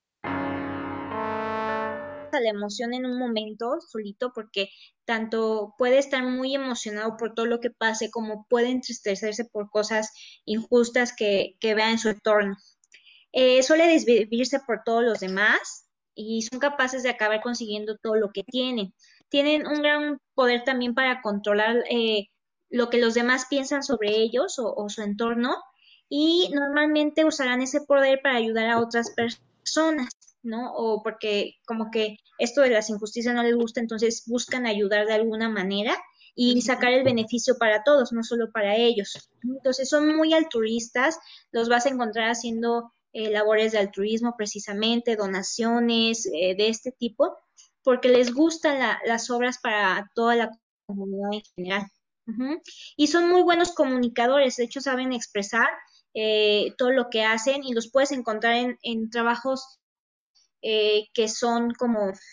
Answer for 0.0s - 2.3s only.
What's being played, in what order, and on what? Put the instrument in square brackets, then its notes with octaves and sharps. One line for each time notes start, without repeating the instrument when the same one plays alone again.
[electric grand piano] G1 F#2 C#4 [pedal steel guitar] D#4 F4 G#4
[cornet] A3 [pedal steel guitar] A#4 D#5 C6
[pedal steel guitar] D5 F#6